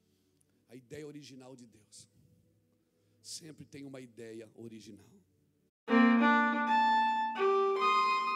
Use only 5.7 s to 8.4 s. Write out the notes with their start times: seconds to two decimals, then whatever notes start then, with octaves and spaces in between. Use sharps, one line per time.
5.87 A#3 C4
6.19 D4
6.67 A5
7.35 G4
7.78 C6 D#6